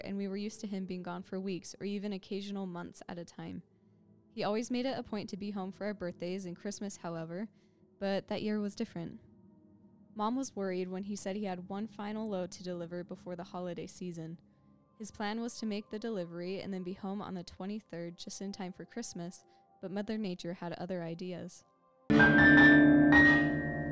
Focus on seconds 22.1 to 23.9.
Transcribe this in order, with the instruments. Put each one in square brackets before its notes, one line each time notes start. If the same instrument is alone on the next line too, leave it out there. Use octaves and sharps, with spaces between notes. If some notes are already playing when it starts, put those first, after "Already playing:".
Already playing: [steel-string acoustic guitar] D#2 D3 A3 D4 F4
[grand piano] G6
A6
A6
A#6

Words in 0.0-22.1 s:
and we were used to him being gone for weeks or even occasional months at a time. He always made it a point to be home for our birthdays and Christmas, however, but that year was different. Mom was worried when he said he had one final load to deliver before the holiday season. His plan was to make the delivery and then be home on the 23rd just in time for Christmas, but Mother Nature had other ideas.